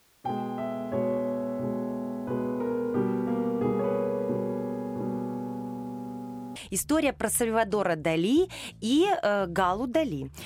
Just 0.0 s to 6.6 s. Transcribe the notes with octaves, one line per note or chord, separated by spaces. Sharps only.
B2 G#3 G5
E5
B2 G#3 C#5
B2 G#3
B2 G#3 B4
A#4
B2 G3 G4
A#3
B2 G3 G#4
C#5
B4
B2 G3
B2 G3